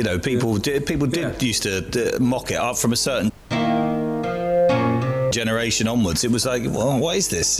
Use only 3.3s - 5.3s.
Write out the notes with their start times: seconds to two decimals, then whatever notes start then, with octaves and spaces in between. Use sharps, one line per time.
3.51 D#3 A#3 E4
4.23 F3
4.69 F#2 A#2 C#4
5.02 C3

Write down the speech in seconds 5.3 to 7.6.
generation onwards. It was like, well, what is this?